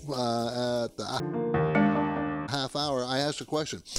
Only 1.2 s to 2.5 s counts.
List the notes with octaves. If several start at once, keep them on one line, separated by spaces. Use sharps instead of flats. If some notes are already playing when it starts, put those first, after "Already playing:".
Already playing: D3 D#3 F3
A#3
D#2
G#3 D4
D4
D4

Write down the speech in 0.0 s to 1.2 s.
uh, at a